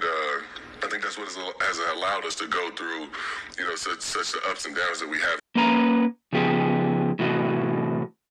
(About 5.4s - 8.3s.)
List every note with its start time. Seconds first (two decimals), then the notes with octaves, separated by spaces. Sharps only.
5.55 A#3 C#4 B4 A#5
6.33 C#3 F3 B3 G4 G#4
7.19 A2 C3 E3 F#4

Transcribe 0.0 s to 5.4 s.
Uh, I think that's what has allowed us to go through, you know, such such the ups and downs that we have